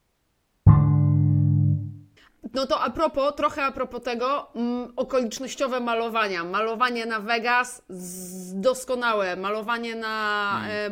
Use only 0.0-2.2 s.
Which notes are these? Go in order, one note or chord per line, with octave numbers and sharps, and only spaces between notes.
G#2 D3 C#4 D4